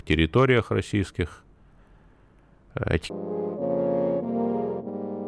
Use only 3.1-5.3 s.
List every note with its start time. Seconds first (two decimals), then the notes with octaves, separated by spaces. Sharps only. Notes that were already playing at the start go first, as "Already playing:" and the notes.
Already playing: G2 F3 G#3
3.26 G#4
3.57 F2 C#3 F3 A#3 C#5
4.20 F2 C3 G3 A#3
4.51 G#4
4.82 G#2 G3 A#3